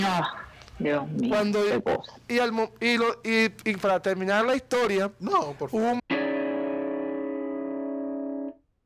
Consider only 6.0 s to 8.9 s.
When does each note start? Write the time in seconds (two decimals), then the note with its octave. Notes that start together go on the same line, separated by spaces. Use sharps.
6.11 C#4 D#4 E4 G#4 C#5 D5